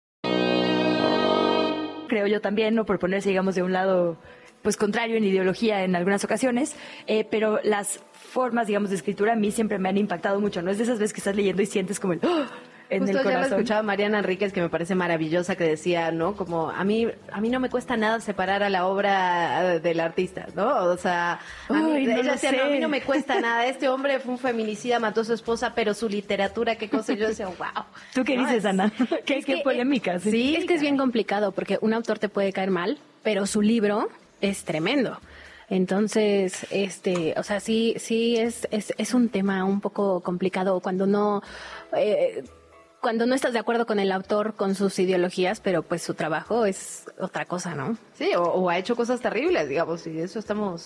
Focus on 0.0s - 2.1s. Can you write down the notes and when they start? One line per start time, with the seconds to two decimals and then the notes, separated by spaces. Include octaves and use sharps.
0.24 B1 D#4
0.98 G1